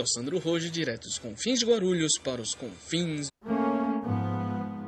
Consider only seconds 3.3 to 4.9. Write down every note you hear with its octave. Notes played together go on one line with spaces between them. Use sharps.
A3 A#3 C#4
G#2 F3 B3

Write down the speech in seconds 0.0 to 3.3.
é o Sandro Rojo, direto dos confins de Guarulhos para os confins